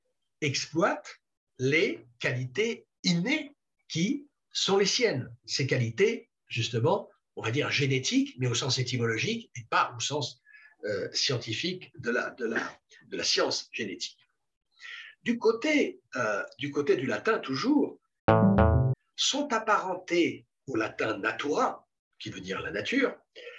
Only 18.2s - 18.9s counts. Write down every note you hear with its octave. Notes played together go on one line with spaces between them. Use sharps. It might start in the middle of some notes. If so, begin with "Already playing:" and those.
A2 E3
G3
E2 A2
C3